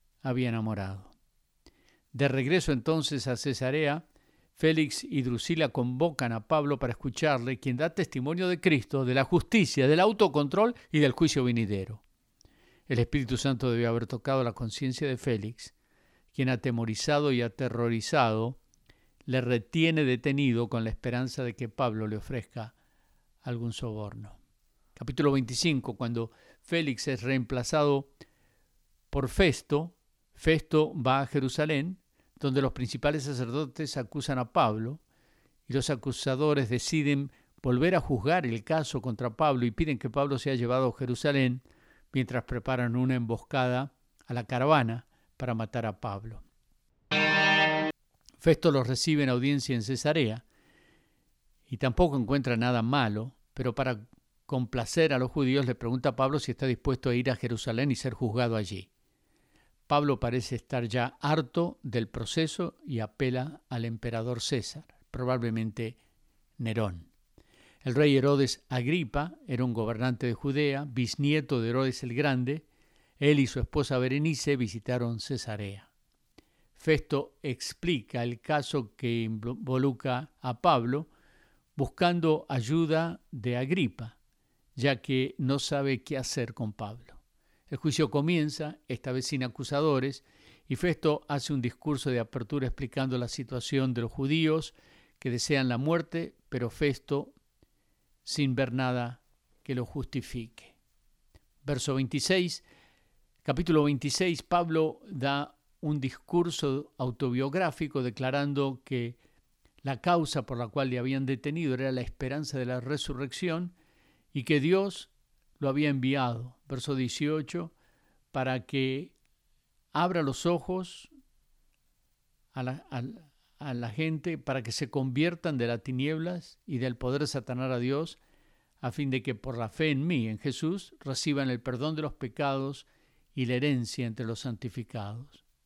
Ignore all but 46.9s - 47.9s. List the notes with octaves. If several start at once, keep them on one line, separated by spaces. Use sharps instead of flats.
D#3 G3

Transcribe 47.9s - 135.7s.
Festo los recibe en audiencia en Cesarea y tampoco encuentra nada malo, pero para complacer a los judíos le pregunta a Pablo si está dispuesto a ir a Jerusalén y ser juzgado allí. Pablo parece estar ya harto del proceso y apela al emperador César, probablemente Nerón. El rey Herodes Agripa era un gobernante de Judea, bisnieto de Herodes el Grande. Él y su esposa Berenice visitaron Cesarea. Festo explica el caso que involucra a Pablo buscando ayuda de Agripa, ya que no sabe qué hacer con Pablo. El juicio comienza, esta vez sin acusadores, y Festo hace un discurso de apertura explicando la situación de los judíos que desean la muerte, pero Festo sin ver nada que lo justifique. Verso 26, Capítulo 26, Pablo da un discurso autobiográfico declarando que la causa por la cual le habían detenido era la esperanza de la resurrección y que Dios lo había enviado, verso 18, para que abra los ojos a la, gente, para que se conviertan de las tinieblas y del poder de Satanás a Dios, a fin de que por la fe en mí, en Jesús, reciban el perdón de los pecados y la herencia entre los santificados.